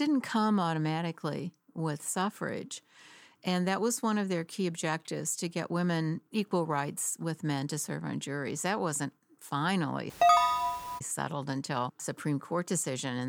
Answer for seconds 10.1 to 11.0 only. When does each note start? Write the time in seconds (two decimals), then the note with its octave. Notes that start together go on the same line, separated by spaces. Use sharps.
10.21 F5
10.29 D#6
10.37 B5